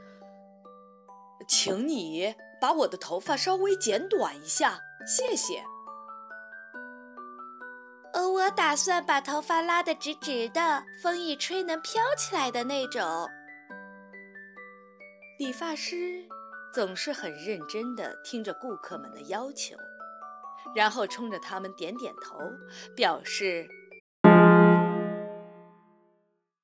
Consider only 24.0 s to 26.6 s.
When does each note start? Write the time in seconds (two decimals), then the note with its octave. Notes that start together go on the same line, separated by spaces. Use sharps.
24.24 F3 G#3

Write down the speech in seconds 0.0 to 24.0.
请你把我的头发稍微剪短一下，谢谢。呃，我打算把头发拉得直直的，风一吹能飘起来的那种。理发师总是很认真地听着顾客们的要求，然后冲着他们点点头，表示